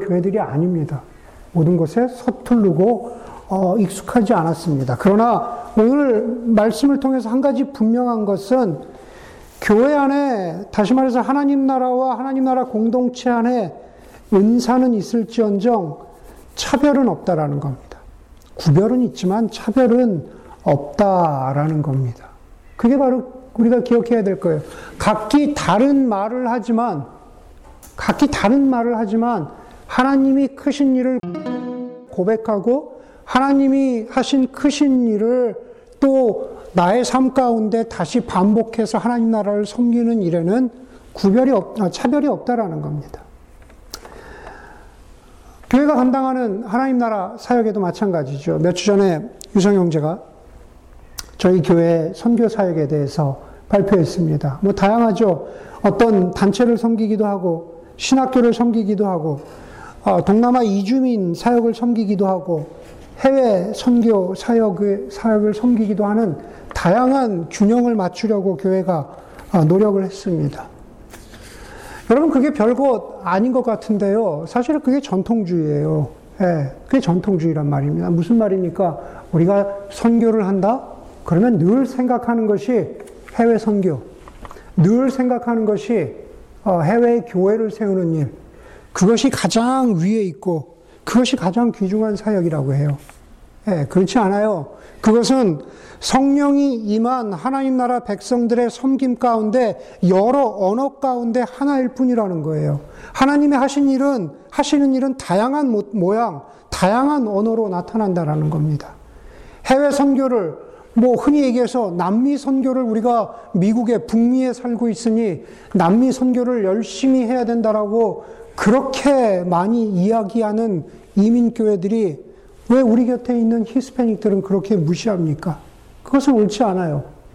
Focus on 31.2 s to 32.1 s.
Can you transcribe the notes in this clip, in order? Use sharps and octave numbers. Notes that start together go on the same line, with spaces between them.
F3
D#4
B3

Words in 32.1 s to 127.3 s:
고백하고 하나님이 하신 크신 일을 또 나의 삶 가운데 다시 반복해서 하나님 나라를 섬기는 일에는 구별이 없, 아, 차별이 없다라는 겁니다. 교회가 감당하는 하나님 나라 사역에도 마찬가지죠. 몇주 전에 유성 형제가 저희 교회 선교 사역에 대해서 발표했습니다. 뭐 다양하죠. 어떤 단체를 섬기기도 하고 신학교를 섬기기도 하고 어, 동남아 이주민 사역을 섬기기도 하고 해외 선교 사역을, 사역을 섬기기도 하는 다양한 균형을 맞추려고 교회가 어, 노력을 했습니다. 여러분, 그게 별거 아닌 것 같은데요. 사실 그게 전통주의예요. 예, 그게 전통주의란 말입니다. 무슨 말입니까? 우리가 선교를 한다? 그러면 늘 생각하는 것이 해외 선교. 늘 생각하는 것이 어, 해외 교회를 세우는 일. 그것이 가장 위에 있고 그것이 가장 귀중한 사역이라고 해요. 예, 그렇지 않아요. 그것은 성령이 임한 하나님 나라 백성들의 섬김 가운데 여러 언어 가운데 하나일 뿐이라는 거예요. 하나님의 하신 일은 하시는 일은 다양한 모양, 다양한 언어로 나타난다라는 겁니다. 해외 선교를 뭐 흔히 얘기해서 남미 선교를 우리가 미국에 북미에 살고 있으니 남미 선교를 열심히 해야 된다라고 그렇게 많이 이야기하는 이민교회들이 왜 우리 곁에 있는 히스패닉들은 그렇게 무시합니까? 그것은 옳지 않아요.